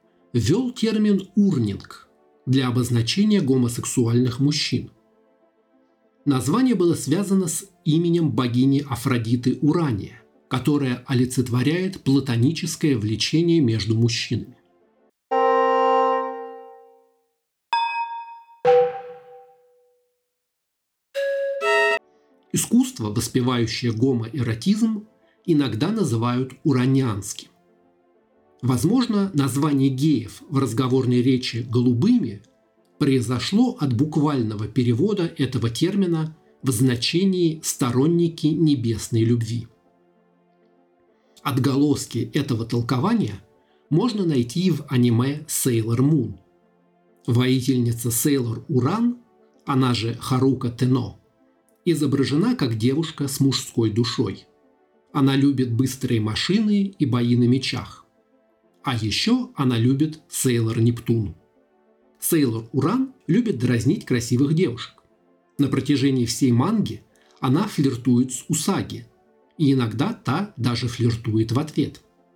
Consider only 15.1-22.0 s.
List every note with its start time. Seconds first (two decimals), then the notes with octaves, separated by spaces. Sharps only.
15.32 C4 A#4
17.73 A#5
18.65 B4 G5
21.15 C#5
21.61 G#4 E5 A#5